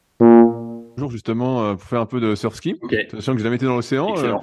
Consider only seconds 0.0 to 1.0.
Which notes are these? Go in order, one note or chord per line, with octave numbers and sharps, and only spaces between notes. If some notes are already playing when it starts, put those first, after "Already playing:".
A#2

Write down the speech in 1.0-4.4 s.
jours justement pour faire un peu de surf ski. Okay. Sachant que j'ai jamais été dans l'océan.